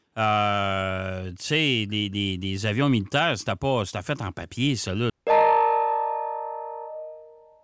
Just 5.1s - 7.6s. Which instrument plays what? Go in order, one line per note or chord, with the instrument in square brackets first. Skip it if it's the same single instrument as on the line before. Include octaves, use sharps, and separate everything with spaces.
[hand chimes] A#4 D5 D#5 A5 A#5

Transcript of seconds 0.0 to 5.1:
euh, tu sais, les, les- les avions militaires, c'était pas c'était fait en papier, ça, là.